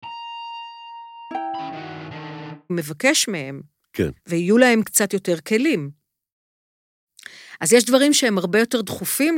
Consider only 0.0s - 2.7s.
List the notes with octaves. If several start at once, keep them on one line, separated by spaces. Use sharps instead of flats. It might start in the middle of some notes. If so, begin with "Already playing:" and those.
A#5
E4 G5
C#4 B5
D#3 F#4
D3 D#3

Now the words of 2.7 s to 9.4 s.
מבקש מהם, כן. ויהיו להם קצת יותר כלים. אז יש דברים שהם הרבה יותר דחופים